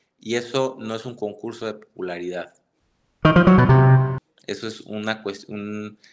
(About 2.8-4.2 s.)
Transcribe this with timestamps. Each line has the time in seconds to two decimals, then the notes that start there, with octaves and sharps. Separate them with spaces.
3.25 D#3
3.36 F3
3.47 F#3
3.58 B2
3.69 C3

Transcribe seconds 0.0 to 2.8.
Y eso no es un concurso de popularidad,